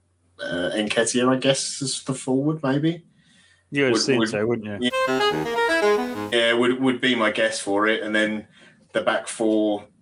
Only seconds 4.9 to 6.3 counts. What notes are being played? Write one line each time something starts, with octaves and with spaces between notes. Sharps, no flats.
C5
C3
G#4
D#2
A#3
A#4
E4
G#3
B3
G#2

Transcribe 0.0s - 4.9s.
uh, I guess, is the forward maybe. You would would- so, wouldn't you?